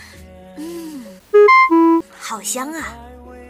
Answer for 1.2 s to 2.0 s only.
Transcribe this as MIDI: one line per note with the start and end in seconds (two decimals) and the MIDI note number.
1.34 1.45 68
1.48 1.64 84
1.71 1.97 64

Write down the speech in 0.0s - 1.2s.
：“嗯，